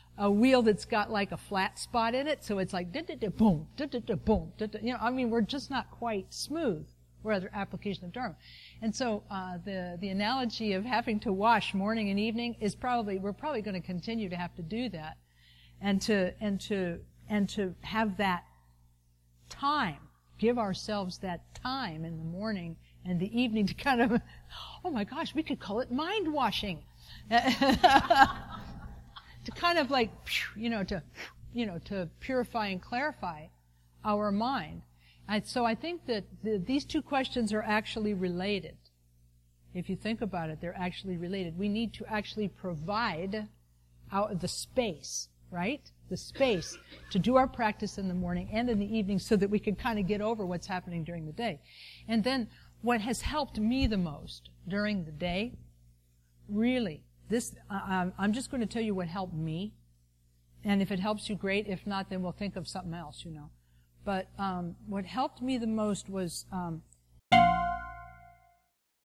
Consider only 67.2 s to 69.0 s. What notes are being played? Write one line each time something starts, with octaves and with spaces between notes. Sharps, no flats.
A#1 F5 F#5 C6